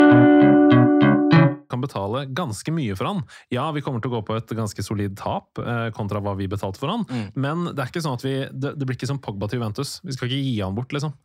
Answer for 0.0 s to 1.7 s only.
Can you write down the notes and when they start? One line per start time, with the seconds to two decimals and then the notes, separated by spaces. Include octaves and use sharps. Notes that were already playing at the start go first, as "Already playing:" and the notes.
Already playing: D4 F#4
0.11 B2
0.42 C#2
0.72 B2
1.02 C#2
1.32 C#3 E3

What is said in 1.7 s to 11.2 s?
kan betale ganske mye for han. Ja, vi kommer til å gå på et ganske solid tap eh, kontra hva vi betalte for han, men det er ikke sånn at vi, det, det blir ikke som Pogba til Juventus. Vi skal ikke gi han bort, liksom.